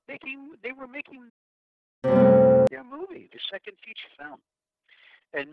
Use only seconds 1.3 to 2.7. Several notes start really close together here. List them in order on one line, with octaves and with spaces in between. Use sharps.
C3 F#2 G3 B3 A2